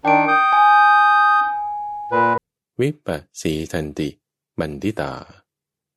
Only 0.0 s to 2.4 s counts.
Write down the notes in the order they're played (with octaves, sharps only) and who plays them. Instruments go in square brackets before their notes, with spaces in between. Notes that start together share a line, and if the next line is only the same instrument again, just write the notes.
[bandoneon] D#3 D4 [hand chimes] G5 D7
[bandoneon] D#6 G6
[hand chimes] G#5
[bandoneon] A#2 B4